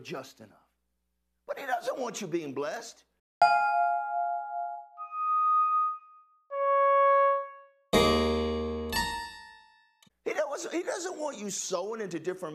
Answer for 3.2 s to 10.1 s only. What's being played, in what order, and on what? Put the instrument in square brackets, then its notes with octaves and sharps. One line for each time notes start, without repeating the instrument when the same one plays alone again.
[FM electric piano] F5 [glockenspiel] G#5
[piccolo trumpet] D#6
C#5
[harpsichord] D#2 G#3 A#3
A5 A#5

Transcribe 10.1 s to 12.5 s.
He doesn't, he doesn't want you sowing into different